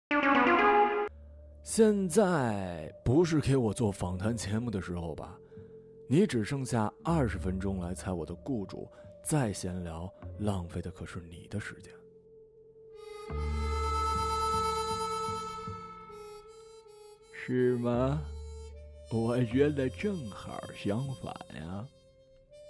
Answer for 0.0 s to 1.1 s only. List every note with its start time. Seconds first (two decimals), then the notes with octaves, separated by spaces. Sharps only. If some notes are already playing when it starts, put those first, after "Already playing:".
0.11 D4
0.23 C#4
0.35 B3
0.47 F4
0.59 G#4